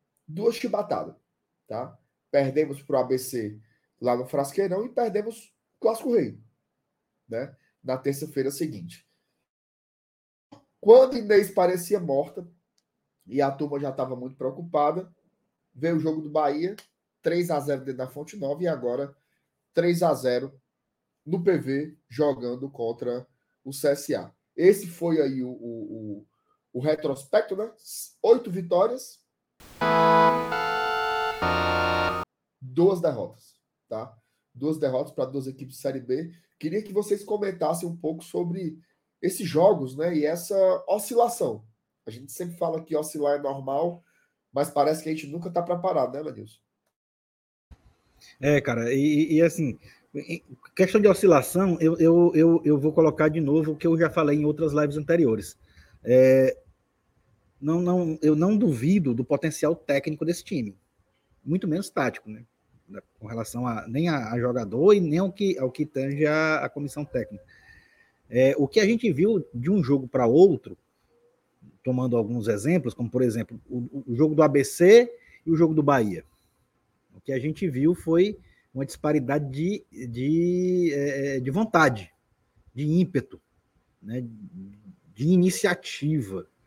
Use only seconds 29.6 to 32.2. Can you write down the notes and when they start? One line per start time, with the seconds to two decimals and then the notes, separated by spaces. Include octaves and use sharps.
29.81 E3 A3 B3 G#4 B4
30.52 A4 F5 F#5
31.42 F2 D4 F#4 A#4 D#5 F6